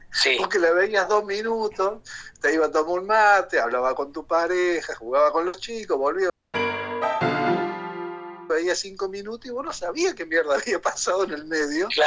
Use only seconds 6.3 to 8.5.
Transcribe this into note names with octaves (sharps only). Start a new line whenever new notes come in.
G1 A#4 B5 G#6 D7 F#7
D#5 E5 G5 A5
B1 D3 F3 F5
F3 G3 F4